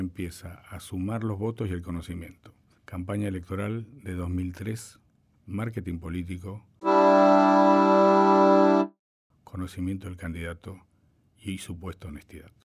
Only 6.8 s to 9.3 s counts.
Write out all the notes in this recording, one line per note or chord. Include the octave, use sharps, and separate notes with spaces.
G3 D4 E4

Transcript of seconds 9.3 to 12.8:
conocimiento del candidato y supuesta honestidad.